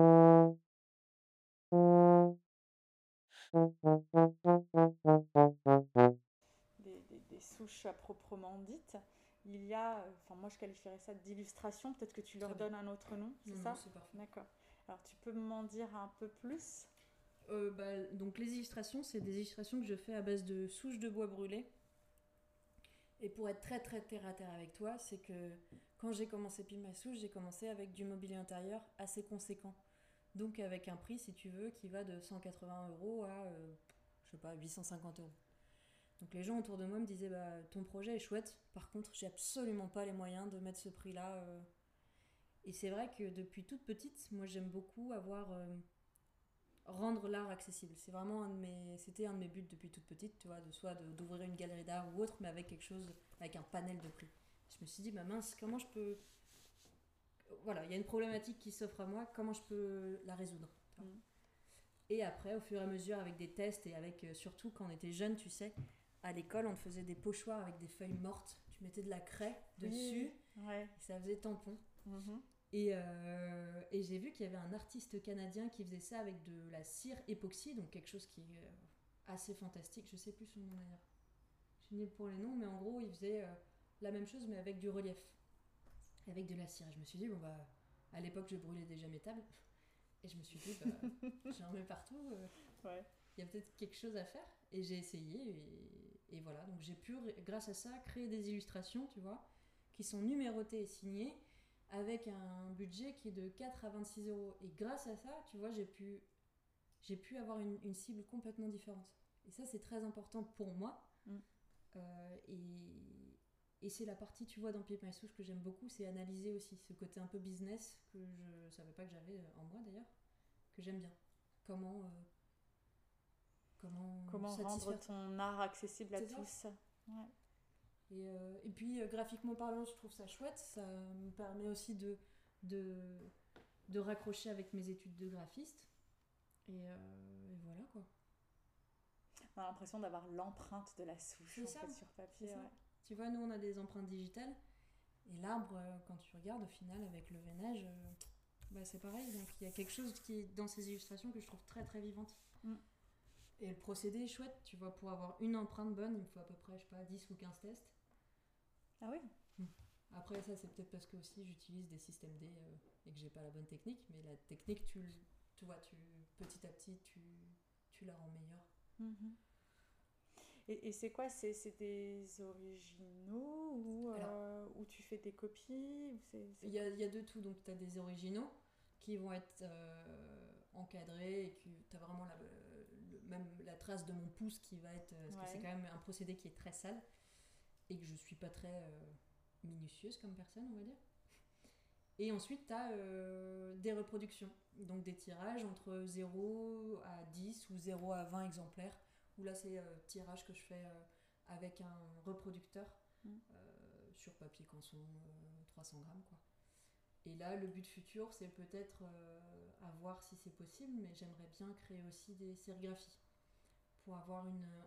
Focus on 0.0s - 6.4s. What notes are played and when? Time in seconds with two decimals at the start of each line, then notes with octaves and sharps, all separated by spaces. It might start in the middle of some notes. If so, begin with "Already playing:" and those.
Already playing: E3
1.73 F3
3.55 E3
3.85 D#3
4.15 E3
4.46 F3
4.75 E3
5.06 D#3
5.35 D3
5.67 C#3
5.96 B2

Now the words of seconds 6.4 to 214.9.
des, des, souches à proprement dites, il y a, enfin moi je qualifierais ça d'illustration, peut-être que tu leur donnes un autre nom, c'est ça C'est parfait. D'accord. Alors tu peux m'en dire un peu plus? Euh, bah, Donc les illustrations, c'est des illustrations que je fais à base de souches de bois brûlé. Et pour être très très terre à terre avec toi, c'est que quand j'ai commencé Pile ma souche, j'ai commencé avec du mobilier intérieur assez conséquent. Donc avec un prix, si tu veux, qui va de 180 euros à, euh, je sais pas, 850 euros. Donc les gens autour de moi me disaient bah, ton projet est chouette, par contre j'ai absolument pas les moyens de mettre ce prix-là. Euh. Et c'est vrai que depuis toute petite, moi j'aime beaucoup avoir euh, rendre l'art accessible. C'est vraiment un de mes, c'était un de mes buts depuis toute petite, tu vois, de soit d'ouvrir une galerie d'art ou autre, mais avec quelque chose, avec un panel de prix. Je me suis dit bah mince, comment je peux, voilà, il y a une problématique qui s'offre à moi, comment je peux la résoudre. Mmh. Et après, au fur et à mesure, avec des tests et avec euh, surtout quand on était jeune, tu sais, à l'école, on faisait des pochoirs avec des feuilles mortes. Tu mettais de la craie dessus. Ouais. Et ça faisait tampon. Mhm. Et, euh, et j'ai vu qu'il y avait un artiste canadien qui faisait ça avec de la cire époxy, donc quelque chose qui est euh, assez fantastique. Je sais plus son nom d'ailleurs. suis nulle pour les noms, mais en gros, il faisait euh, la même chose, mais avec du relief, avec de la cire. Et je me suis dit, bon, bah, à l'époque, je brûlais déjà mes tables. Et je me suis dit, bah, j'en mets partout. euh, Ouais. il y a peut-être quelque chose à faire. Et j'ai essayé, et, et voilà. Donc j'ai pu, grâce à ça, créer des illustrations, tu vois, qui sont numérotées et signées, avec un budget qui est de 4 à 26 euros. Et grâce à ça, tu vois, j'ai pu, j'ai pu avoir une, une cible complètement différente. Et ça, c'est très important pour moi. Mm. Euh, et et c'est la partie, tu vois, dans Pipe My Souche que j'aime beaucoup, c'est analyser aussi ce côté un peu business que je savais pas que j'avais en moi d'ailleurs, que j'aime bien. Comment. euh, comment rendre ton art accessible à tous Ouais. Et, euh, et puis, euh, graphiquement parlant, je trouve ça chouette. Ça me permet aussi de, de, de raccrocher avec mes études de graphiste. Et, euh, et voilà quoi. On a l'impression d'avoir l'empreinte de la souche ça. fait, sur papier. Ouais. Tu vois, nous on a des empreintes digitales. Et l'arbre, quand tu regardes au final avec le veinage, bah, c'est pareil. Donc il y a quelque chose qui est dans ces illustrations que je trouve très très vivante. Mm. Et le procédé est chouette. Tu vois, pour avoir une empreinte bonne, il me faut à peu près, je sais pas, 10 ou 15 tests. Ah oui Après, ça, c'est peut-être parce que aussi j'utilise des systèmes D euh, et que j'ai pas la bonne technique, mais la technique, tu, tu vois, tu, petit à petit, tu, tu la rends meilleure. Mhm. Et, et c'est quoi? C'est c'est des originaux ou, euh, ou tu fais des copies? Il y a, il y a de tout, donc tu as des originaux qui vont être euh, encadrés et tu as vraiment la, le- même la trace de mon pouce qui va être. Parce Ouais. que c'est quand même un procédé qui est très sale et que je suis pas très euh, minutieuse comme personne, on va dire. Et ensuite, tu as des reproductions, donc des tirages entre 0 à 10 ou 0 à 20 exemplaires, où là, c'est euh, tirage que je fais euh, avec un reproducteur Mm. euh, sur papier canson, euh, 300 grammes, quoi. Et là, le but futur, c'est peut-être euh, à voir si c'est possible, mais j'aimerais bien créer aussi des sérigraphies pour avoir une,